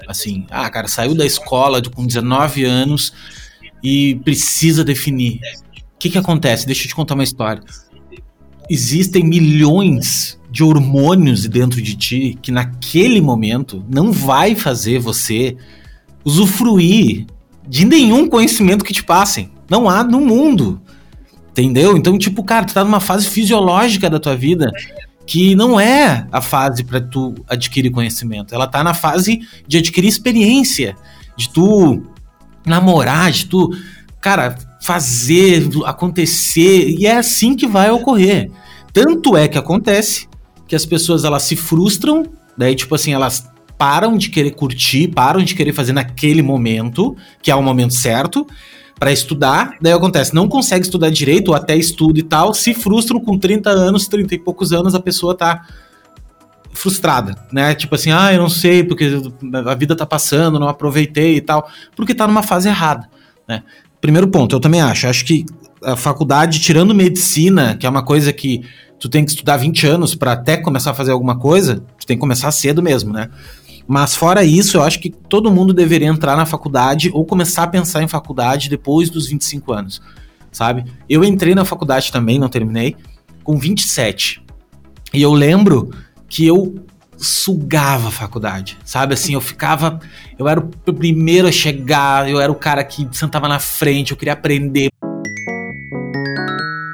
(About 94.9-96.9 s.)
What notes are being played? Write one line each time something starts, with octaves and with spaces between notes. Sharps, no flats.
E3 G#3 C#4 E4
G#2 B6
C#7
F#3 A#3 B6
C#2
C#3 F#3 B3
C#3 A#6
G#6
G#3 D#4 F#4 F#6
E6
D#3 F#6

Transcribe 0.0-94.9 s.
Assim, ah, cara, saiu da escola com 19 anos e precisa definir. O que que acontece? Deixa eu te contar uma história. Existem milhões de hormônios dentro de ti que naquele momento não vai fazer você usufruir de nenhum conhecimento que te passem. Não há no mundo. Entendeu? Então, tipo, cara, tu tá numa fase fisiológica da tua vida que não é a fase para tu adquirir conhecimento. Ela tá na fase de adquirir experiência, de tu namorar, de tu, cara, fazer acontecer. E é assim que vai ocorrer. Tanto é que acontece que as pessoas elas se frustram, daí tipo assim, elas param de querer curtir, param de querer fazer naquele momento, que é o momento certo, para estudar, daí acontece, não consegue estudar direito, ou até estuda e tal, se frustram com 30 anos, 30 e poucos anos, a pessoa tá frustrada, né? Tipo assim, ah, eu não sei, porque a vida tá passando, não aproveitei e tal, porque tá numa fase errada, né? Primeiro ponto, eu também acho, acho que a faculdade, tirando medicina, que é uma coisa que tu tem que estudar 20 anos para até começar a fazer alguma coisa, tu tem que começar cedo mesmo, né? Mas fora isso, eu acho que todo mundo deveria entrar na faculdade ou começar a pensar em faculdade depois dos 25 anos, sabe? Eu entrei na faculdade também, não terminei, com 27. E eu lembro que eu sugava a faculdade, sabe? Assim, eu ficava. Eu era o primeiro a chegar, eu era o cara que sentava na frente, eu queria aprender.